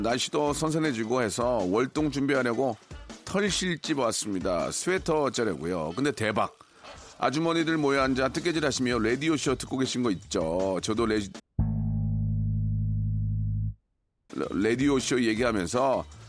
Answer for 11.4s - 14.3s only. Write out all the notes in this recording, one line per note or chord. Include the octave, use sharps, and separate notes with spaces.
G#1 A3